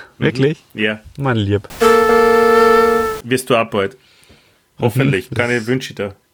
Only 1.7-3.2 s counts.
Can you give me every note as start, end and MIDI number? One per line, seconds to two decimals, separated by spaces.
1.81 2.03 58
1.81 3.12 69
2.09 3.00 58